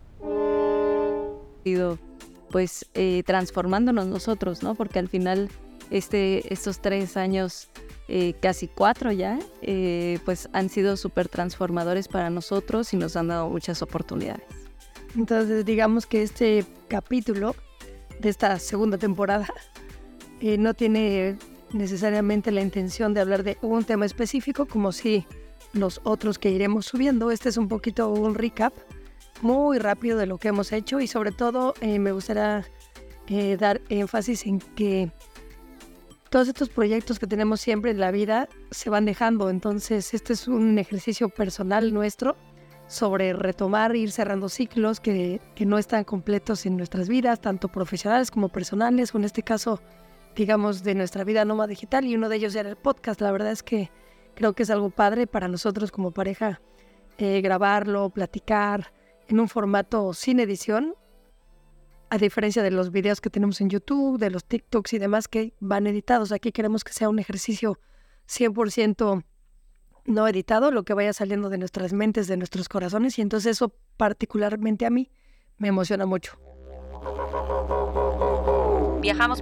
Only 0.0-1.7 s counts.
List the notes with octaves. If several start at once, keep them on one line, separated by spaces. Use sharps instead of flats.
G#3 D4 G#4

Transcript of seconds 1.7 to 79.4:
ido pues eh, transformándonos nosotros, ¿no? Porque al final este, estos tres años eh, casi cuatro ya, eh, pues han sido súper transformadores para nosotros y nos han dado muchas oportunidades. Entonces digamos que este capítulo de esta segunda temporada eh, no tiene necesariamente la intención de hablar de un tema específico como si los otros que iremos subiendo. Este es un poquito un recap muy rápido de lo que hemos hecho y sobre todo me gustaría dar énfasis en que todos estos proyectos que tenemos siempre en la vida se van dejando. Entonces, este es un ejercicio personal nuestro sobre retomar, ir cerrando ciclos que, que no están completos en nuestras vidas, tanto profesionales como personales, o en este caso, digamos, de nuestra vida nómada digital, y uno de ellos era el podcast. La verdad es que creo que es algo padre para nosotros como pareja eh, grabarlo, platicar en un formato sin edición, a diferencia de los videos que tenemos en YouTube, de los TikToks y demás que van editados, aquí queremos que sea un ejercicio 100% no editado, lo que vaya saliendo de nuestras mentes, de nuestros corazones, y entonces eso particularmente a mí me emociona mucho. Viajamos